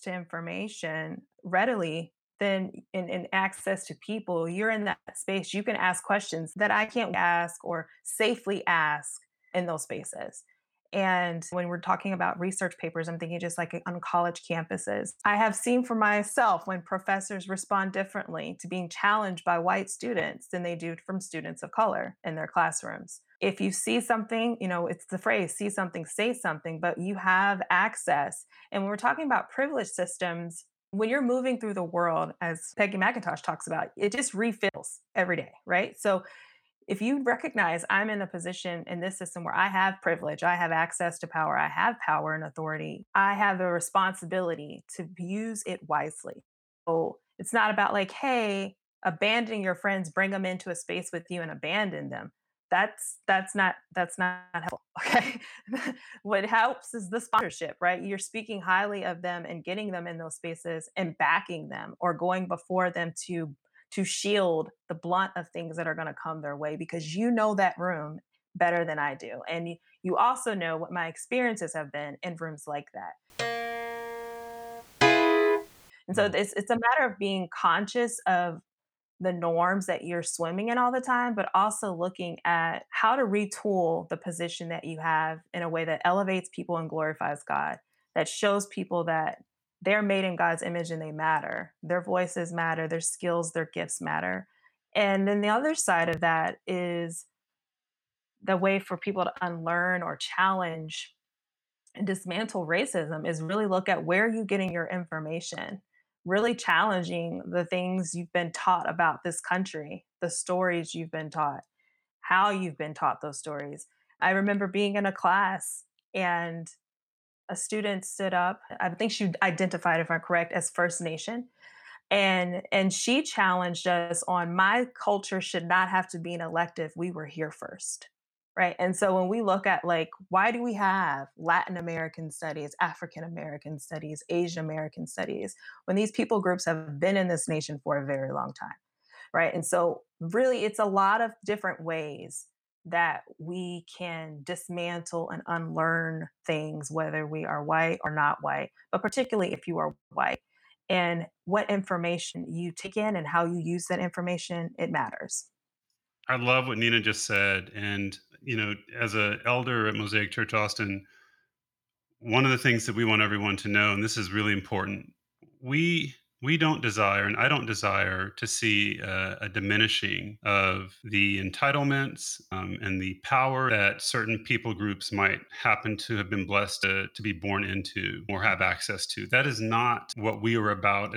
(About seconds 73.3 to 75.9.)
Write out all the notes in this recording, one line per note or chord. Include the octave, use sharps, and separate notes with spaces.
A#3
E4 F4 G#4 B4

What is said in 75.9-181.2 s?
and so mm. it's it's a matter of being conscious of the norms that you're swimming in all the time, but also looking at how to retool the position that you have in a way that elevates people and glorifies God, that shows people that they're made in God's image and they matter. Their voices matter, their skills, their gifts matter. And then the other side of that is the way for people to unlearn or challenge and dismantle racism is really look at where are you getting your information really challenging the things you've been taught about this country, the stories you've been taught, how you've been taught those stories. I remember being in a class and a student stood up. I think she identified, if I'm correct, as First Nation. And and she challenged us on my culture should not have to be an elective. We were here first right and so when we look at like why do we have latin american studies african american studies asian american studies when these people groups have been in this nation for a very long time right? And so really it's a lot of different ways that we can dismantle and unlearn things whether we are white or not white but particularly if you are white and what information you take in and how you use that information it matters I love what Nina just said. And, you know, as an elder at Mosaic Church Austin, one of the things that we want everyone to know, and this is really important, we we don't desire, and I don't desire to see a, diminishing of the entitlements um, and the power that certain people groups might happen to have been blessed to, to be born into or have access to. That is not what we are about